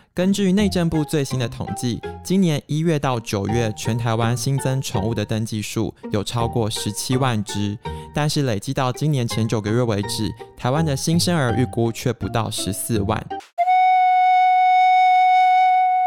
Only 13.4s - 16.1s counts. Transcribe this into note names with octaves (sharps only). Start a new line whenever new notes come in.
F5
F#5